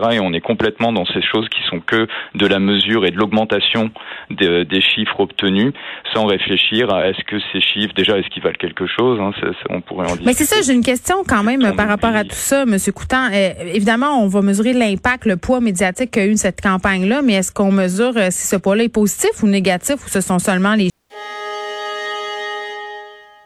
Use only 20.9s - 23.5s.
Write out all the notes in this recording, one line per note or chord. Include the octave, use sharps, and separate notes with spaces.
G#4 D#5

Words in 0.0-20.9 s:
Et on est complètement dans ces choses qui sont que de la mesure et de l'augmentation des, des chiffres obtenus, sans réfléchir à est-ce que ces chiffres déjà est-ce qu'ils valent quelque chose. hein, on pourrait en discuter. Mais c'est ça, j'ai une question quand même par rapport à tout ça, Monsieur Coutan. Euh, évidemment, on va mesurer l'impact, le poids médiatique qu'a eu cette campagne-là, mais est-ce qu'on mesure euh, si ce poids-là est positif ou négatif, ou ce sont seulement les